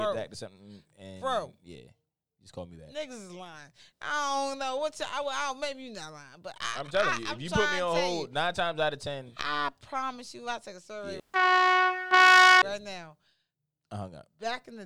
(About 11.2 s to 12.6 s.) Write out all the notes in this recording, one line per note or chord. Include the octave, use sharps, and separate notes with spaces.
F#4
F#4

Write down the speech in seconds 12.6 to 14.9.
Yeah. right now. I hung up. Back in the